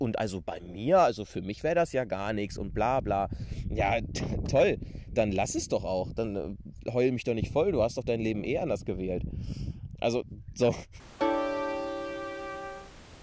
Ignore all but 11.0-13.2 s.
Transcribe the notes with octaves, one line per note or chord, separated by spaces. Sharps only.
D4 E4 G4 A4 C#5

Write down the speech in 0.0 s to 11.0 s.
und also bei mir, also für mich wäre das ja gar nichts und bla bla. Ja, toll, dann lass es doch auch. Dann äh, heul mich doch nicht voll, du hast doch dein Leben eh anders gewählt. Also, so,